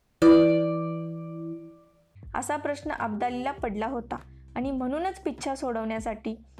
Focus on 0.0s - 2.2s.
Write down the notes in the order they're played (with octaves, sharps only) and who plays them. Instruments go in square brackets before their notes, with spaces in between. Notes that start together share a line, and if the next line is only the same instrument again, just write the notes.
[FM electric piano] E3 [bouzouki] D5